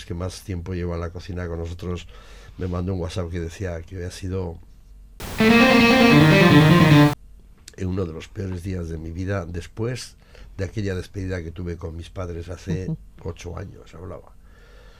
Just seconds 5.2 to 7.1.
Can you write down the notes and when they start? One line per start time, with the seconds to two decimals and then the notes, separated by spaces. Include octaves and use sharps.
5.40 A3
5.50 A#3
5.61 C4
5.70 A#3
5.80 A#3
5.90 C4
6.00 A#3
6.10 D3
6.21 D#3
6.31 G3
6.41 F3
6.51 D3
6.61 D#3
6.71 F3
6.81 D#3
6.91 D3